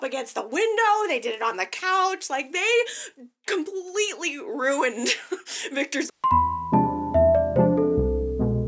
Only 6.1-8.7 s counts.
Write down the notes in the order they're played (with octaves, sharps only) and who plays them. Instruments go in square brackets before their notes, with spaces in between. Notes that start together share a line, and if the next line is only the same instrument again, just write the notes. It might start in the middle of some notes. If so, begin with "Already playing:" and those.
[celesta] C6
[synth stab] E2 [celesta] B5
[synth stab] C3 F3 G#3 D4 [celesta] A5
[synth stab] E2 [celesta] E5
[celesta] D5
[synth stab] C3 F3 G#3 D4 [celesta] C5
[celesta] A4
[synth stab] C2
B2 G#3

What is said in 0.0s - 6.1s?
against the window, they did it on the couch. Like, they completely ruined Victor's